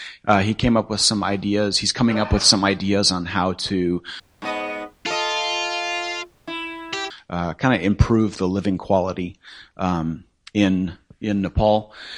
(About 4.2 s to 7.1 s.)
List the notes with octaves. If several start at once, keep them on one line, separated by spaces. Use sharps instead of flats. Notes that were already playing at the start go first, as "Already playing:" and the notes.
G#2 B3 D#5
F4 A4 D#5
E4
G4